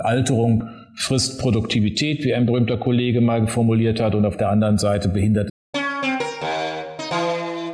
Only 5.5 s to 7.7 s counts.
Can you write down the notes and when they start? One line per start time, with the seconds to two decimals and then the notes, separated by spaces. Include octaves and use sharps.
5.74 C#4
6.03 C4
6.20 A#4
6.41 D#2
6.99 D#4
7.11 E3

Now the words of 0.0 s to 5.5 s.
Alterung frisst Produktivität, wie ein berühmter Kollege mal formuliert hat, und auf der anderen Seite behindert